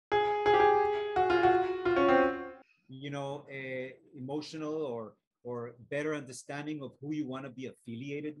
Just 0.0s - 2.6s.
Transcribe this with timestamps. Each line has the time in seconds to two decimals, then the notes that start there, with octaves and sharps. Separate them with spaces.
0.12 G#4
0.46 G#4
0.54 G4
0.60 G#4
1.16 F#4
1.30 F4
1.43 F#4
1.85 F4
1.96 C#4
2.08 C4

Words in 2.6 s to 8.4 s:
you know, a emotional or or better understanding of who you want to be affiliated